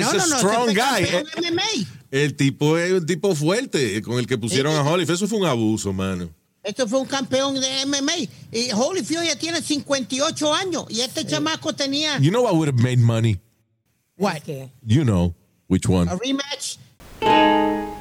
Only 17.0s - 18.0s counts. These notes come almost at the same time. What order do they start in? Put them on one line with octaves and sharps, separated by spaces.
A4 G#3 D#4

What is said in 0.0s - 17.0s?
He's No, no, no. strong este guy. MMA. El tipo es un tipo fuerte con el que pusieron a Holyfield. Eso fue un abuso, mano. Esto fue un campeón de MMA. Y Holyfield ya tiene 58 años. Y este chamaco tenía You know what would have made money? what? You know which one. A rematch.